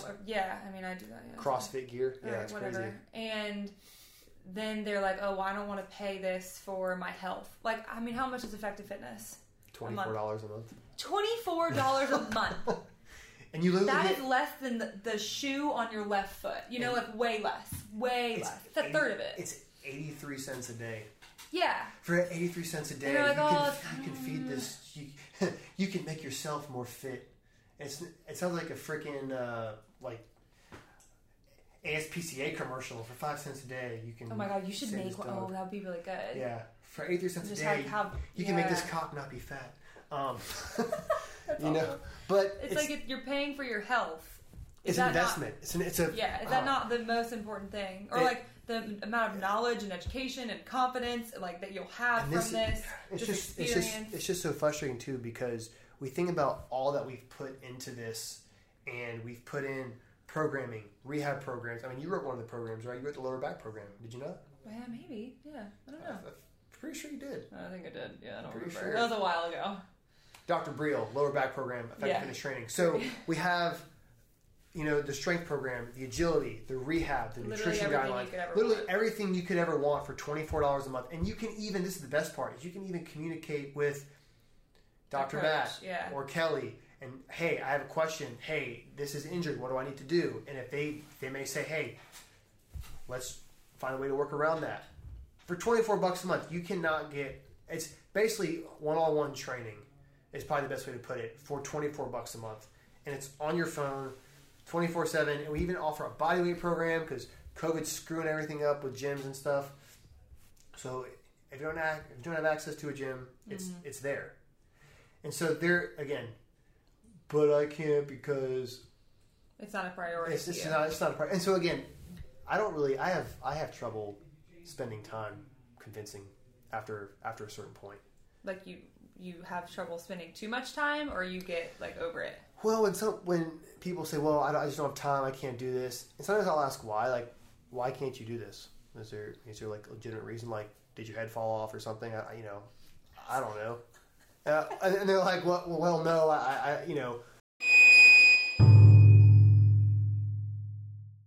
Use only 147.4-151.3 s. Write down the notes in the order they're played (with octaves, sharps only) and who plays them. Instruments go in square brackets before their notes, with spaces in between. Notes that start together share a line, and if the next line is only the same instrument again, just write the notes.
[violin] D#7
[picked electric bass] G#2 B2 D3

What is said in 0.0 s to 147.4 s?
or yeah. I mean, I do that. Yeah. CrossFit gear. Yeah, right, it's whatever. crazy. And then they're like, "Oh, well, I don't want to pay this for my health." Like, I mean, how much is Effective Fitness? Twenty four dollars a month, Twenty four dollars a month. and you literally That get, is less than the, the shoe on your left foot. You know, like way less, way less. It's a 80 third of it. It's eighty three cents a day. yeah. For eighty three cents a day, like, you, "Oh, can, you can feed this. You, you can make yourself more fit. It's it sounds like a freaking uh, like ASPCA commercial for five cents a day. You can. Oh my god, you should make one. Oh, that would be really good. Yeah, for eighty three cents a day, have- have- you can make this yeah. cock not be fat. Um, That's you know, but It's, like if you're paying for your health. Is it's an that not- investment. it's an it's a Yeah, is that uh, not the most important thing? Or It- like the amount of knowledge and education and confidence like that you'll have from this- It's this just it's just it's just so frustrating too because we think about all that we've put into this, and we've put in programming, rehab programs. I mean, you wrote one of the programs, right? You wrote the lower back program. Did you know? yeah, maybe. Yeah, I don't know. I'm pretty sure you did. I think I did. Yeah, I don't Pretty remember. sure. That was a while ago. Dr. Briel, lower back program, effective Yeah. fitness training. So we have, you know, the strength program, the agility, the rehab, the Literally nutrition guidelines, you could ever literally want. everything you could ever want for twenty four dollars a month. And you can even this is the best part is you can even communicate with Dr. Matt yeah. or Kelly. And hey, I have a question. Hey, this is injured. What do I need to do? And if they they may say, hey, let's find a way to work around that. For twenty four bucks a month, you cannot get. It's basically one on one training. Is probably the best way to put it for twenty four bucks a month, and it's on your phone, twenty four seven. And we even offer a bodyweight program because COVID's screwing everything up with gyms and stuff. So if you don't have, if you don't have access to a gym, it's mm-hmm. it's there. And so there again, but I can't because It's not a priority. it's, it's not it's not a part. And so again, I don't really I have I have trouble spending time convincing after after a certain point. like you you have trouble spending too much time, or you get like over it. Well, when some when people say, "Well, I, I just don't have time. I can't do this," and sometimes I'll ask why. Like, why can't you do this? Is there is there like a legitimate reason? Like, did your head fall off or something? I- you know, I don't know. Uh, and they're like, "Well, well, no, I, I, you know,